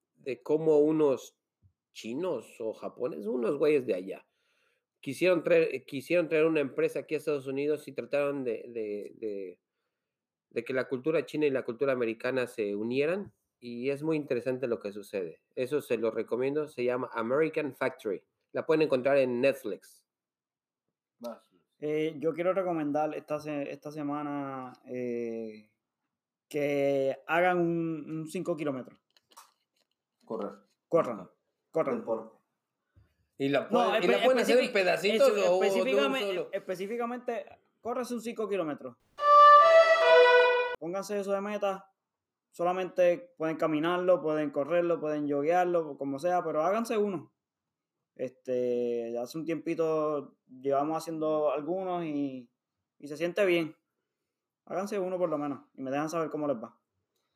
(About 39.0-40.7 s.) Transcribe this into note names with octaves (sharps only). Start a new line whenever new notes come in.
D5
E5
B4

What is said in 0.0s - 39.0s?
de cómo unos chinos o japoneses, unos güeyes de allá, quisieron traer, quisieron traer una empresa aquí a Estados Unidos y trataron de, de, de- que la cultura china y la cultura americana se unieran y es muy interesante lo que sucede. Eso se lo recomiendo, se llama American Factory. La pueden encontrar en Netflix. Eh, yo quiero recomendar esta, esta semana eh, que hagan un 5 kilómetros. Correr. Corran, corran. Deporte. ¿Y la No, pueden, y la espe- pueden hacer en pedacitos o, o de un específicamente, solo? específicamente, córrese un 5 kilómetros.